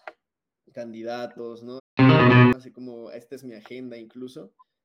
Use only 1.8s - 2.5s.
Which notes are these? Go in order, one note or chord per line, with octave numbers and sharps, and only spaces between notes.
C3
D#3
B2
B2